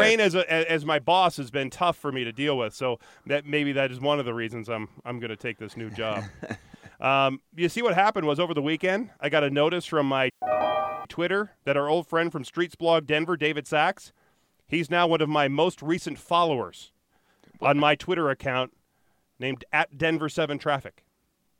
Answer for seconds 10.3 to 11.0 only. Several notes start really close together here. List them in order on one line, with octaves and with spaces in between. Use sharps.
F#5 D#5 D6 B5 G5